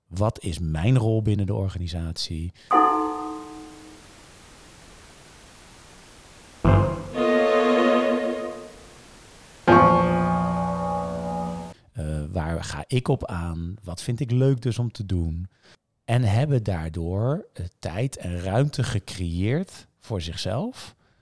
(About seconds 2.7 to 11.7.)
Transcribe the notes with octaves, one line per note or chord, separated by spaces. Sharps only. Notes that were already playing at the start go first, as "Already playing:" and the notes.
D#4 E4 A4 F#5 C6 D#6
G1 E3 C5
A#3 B3 F4 A4 C#5 D#5
A#1 E2 F3 G#5 C#6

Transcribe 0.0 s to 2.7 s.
Wat is mijn rol binnen de organisatie?